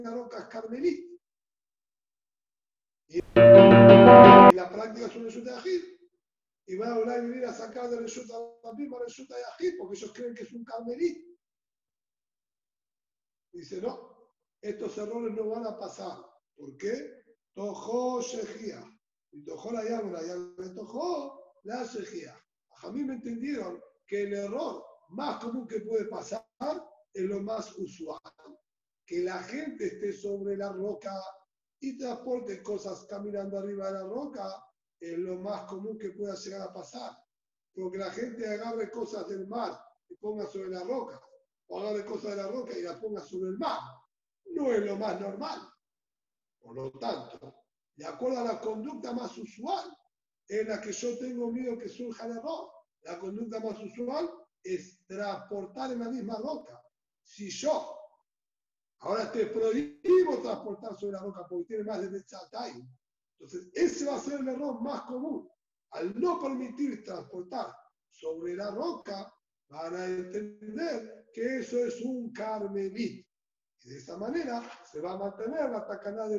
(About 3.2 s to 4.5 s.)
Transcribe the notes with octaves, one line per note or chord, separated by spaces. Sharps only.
A#2
G3 A#3
A#2
G3 A#3
A#2 B3
G3 A#3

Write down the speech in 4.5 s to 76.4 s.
en la práctica es un resulta de Ajid. Y van a volver a venir a sacar de resulta misma resulta de Ajid porque ellos creen que es un Carmelí. Dice, no, estos errores no van a pasar. ¿Por qué? Tojó Shejía. Y tojó la llama, la llama tojó la Shejía. A mí me entendieron que el error más común que puede pasar es lo más usual. Que la gente esté sobre la roca y transporte cosas caminando arriba de la roca es lo más común que pueda llegar a pasar. Porque la gente agarre cosas del mar y ponga sobre la roca, o agarre cosas de la roca y las ponga sobre el mar. No es lo más normal. Por lo tanto, de acuerdo a la conducta más usual, en la que yo tengo miedo que surja el error, la conducta más usual es transportar en la misma roca. Si yo ahora te prohíbo transportar sobre la roca porque tiene más de Betzatay, entonces ese va a ser el error más común. Al no permitir transportar sobre la roca, van a entender que eso es un carmelit. Y de esa manera se va a mantener la tacana de